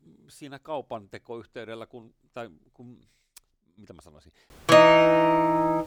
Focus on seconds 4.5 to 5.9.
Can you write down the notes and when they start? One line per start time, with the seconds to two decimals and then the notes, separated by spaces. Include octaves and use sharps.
4.69 E3 D#4